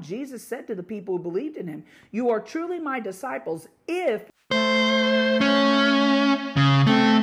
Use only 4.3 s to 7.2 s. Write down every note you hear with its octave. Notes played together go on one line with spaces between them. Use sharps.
A3 C5
C#4
C#3
A3 C4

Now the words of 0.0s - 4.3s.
Jesus said to the people who believed in him, You are truly my disciples if